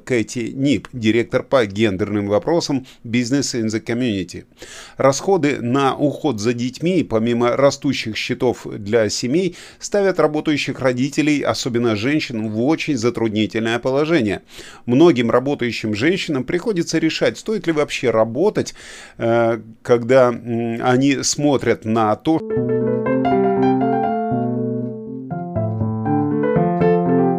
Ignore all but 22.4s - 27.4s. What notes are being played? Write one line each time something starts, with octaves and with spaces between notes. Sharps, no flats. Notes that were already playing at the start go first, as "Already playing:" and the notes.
Already playing: A3
A4
B2
A4
A3
B4
C3 C5
F5
G3
F5
C3
G5
A3 F5
G5
A3 F5
B2
A3
A3
C3
F3 F5
A2 E5
A2
D3 G5
A3
B4
F3
F3 A4
C3 A4
G4